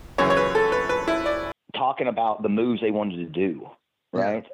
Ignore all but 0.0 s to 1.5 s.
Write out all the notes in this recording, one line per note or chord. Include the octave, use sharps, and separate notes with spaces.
F#2 C#3 E3 C#5
C#5
B4
A4
B4
B4
E4
D5